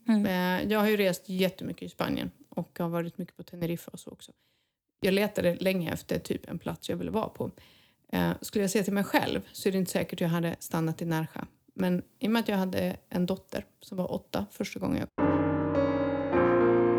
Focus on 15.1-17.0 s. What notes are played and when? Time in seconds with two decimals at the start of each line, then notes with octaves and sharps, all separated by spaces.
15.18 F#1 F#2 D#3 D4
15.75 C#4
16.32 A#1 A#2 F3 C4
16.61 A#3